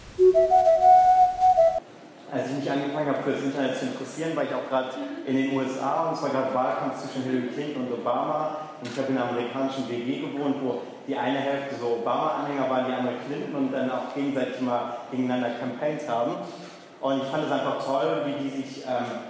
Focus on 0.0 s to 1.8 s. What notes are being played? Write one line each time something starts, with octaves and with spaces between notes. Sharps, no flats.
F#4
E5
F#5
E5
F#5
F#5
E5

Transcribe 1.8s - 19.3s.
als ich mich angefangen habe, für das Internet zu interessieren, war ich auch gerade in den USA und zwar gerade Wahlkampf zwischen Hillary Clinton und Obama. Und ich habe in einer amerikanischen WG gewohnt, wo die eine Hälfte so Obama-Anhänger waren, die andere Clinton und dann auch gegenseitig mal gegeneinander campaigned haben. Und ich fand es einfach toll, wie die sich ähm,